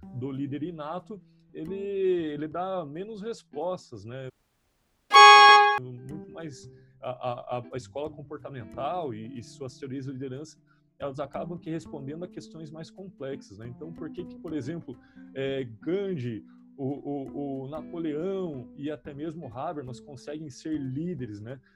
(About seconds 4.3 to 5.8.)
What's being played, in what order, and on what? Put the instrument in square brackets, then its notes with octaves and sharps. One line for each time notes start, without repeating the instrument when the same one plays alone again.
[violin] G#4 [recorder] C#6